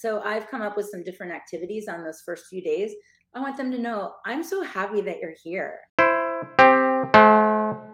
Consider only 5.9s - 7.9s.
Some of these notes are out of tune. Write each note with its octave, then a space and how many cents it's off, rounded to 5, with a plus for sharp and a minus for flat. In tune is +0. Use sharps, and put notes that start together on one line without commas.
E4 +15 C5 +0
C4 +0 G4 +10
A3 -45 C5 +5 F#5 -30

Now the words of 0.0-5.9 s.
So I've come up with some different activities on those first few days. I want them to know I'm so happy that you're here.